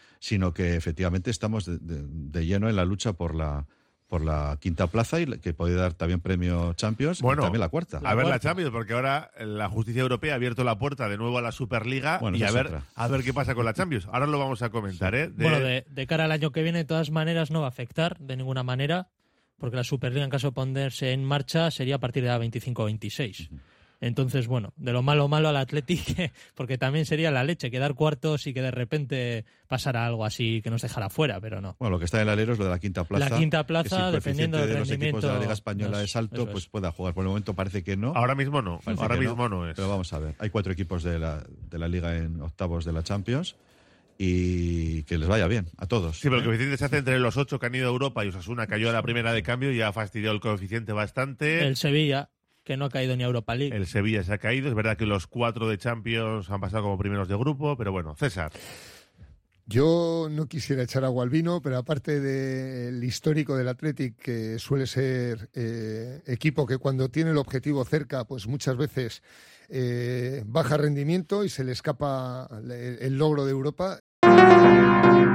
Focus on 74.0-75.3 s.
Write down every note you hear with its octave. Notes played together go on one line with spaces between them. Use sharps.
A#1 A#2 G3 F4
F#4
F4
C#2 B2 G3
C#2 B2 G3 F4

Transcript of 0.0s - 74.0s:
sino que efectivamente estamos de- de lleno en la lucha por la por la quinta plaza y que puede dar también premio Champions Bueno, y también la cuarta. A ver la Champions, porque ahora la justicia europea ha abierto la puerta de nuevo a la Superliga Bueno, y a ver, otra. a ver qué pasa con la Champions. Ahora lo vamos a comentar, ¿eh? De- Bueno, de, de cara al año que viene, de todas maneras, no va a afectar de ninguna manera, porque la Superliga, en caso de ponerse en marcha, sería a partir de la 25-26. Entonces, bueno, de lo malo malo al Athletic, porque también sería la leche, quedar cuartos y que de repente pasara algo así que nos dejara fuera, pero no. Bueno, lo que está en el alero es lo de la quinta plaza. La quinta que plaza, si dependiendo del de los equipos de la rendimiento, Liga Española eso- es alto, pues es. pueda jugar. Por el momento parece que no. Ahora mismo no, Parece ahora mismo no es. Pero vamos a ver. Hay cuatro equipos de la, de la Liga en octavos de la Champions y que les vaya bien a todos. Sí, pero el ¿eh? coeficiente se hace entre los ocho que han ido a Europa y Osasuna cayó a la primera de cambio y ha fastidiado el coeficiente bastante. El Sevilla, que no ha caído ni a Europa League. El Sevilla se ha caído. Es verdad que los cuatro de Champions han pasado como primeros de grupo, pero bueno, César. Yo no quisiera echar agua al vino, pero aparte del histórico del Athletic, que suele ser eh, equipo que cuando tiene el objetivo cerca, pues muchas veces eh, baja rendimiento y se le escapa el, el logro de Europa.